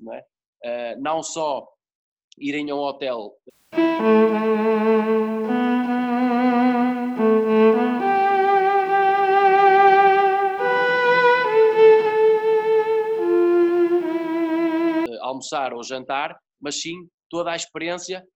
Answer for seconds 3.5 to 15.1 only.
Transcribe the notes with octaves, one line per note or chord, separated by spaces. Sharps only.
E4
A3
A3
B3
B3
A3
A3
B3
G4
G4
B4
A4
A4
A4
F4
E4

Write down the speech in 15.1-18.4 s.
almoçar ou jantar, mas sim toda a experiência